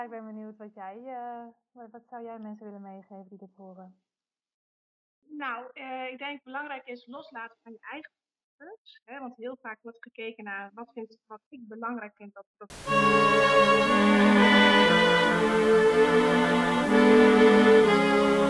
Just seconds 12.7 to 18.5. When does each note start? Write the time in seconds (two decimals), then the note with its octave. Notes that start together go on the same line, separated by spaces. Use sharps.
12.88 D3 G#3 C#4 C#5
13.88 G#3 B3 D4
14.38 B4
14.87 F3 A3 D4
15.38 A4
15.88 F3 B3 D4
16.88 G#3 B3 D4 A4
17.36 A4
17.86 F3 G#3 C#4 G#4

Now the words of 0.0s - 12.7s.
Ik ben benieuwd wat jij, uh, wat zou jij mensen willen meegeven die dit horen? Nou, uh, ik denk belangrijk is loslaten van je eigen Hè, want heel vaak wordt gekeken naar wat, vind, wat ik belangrijk vind, dat, dat,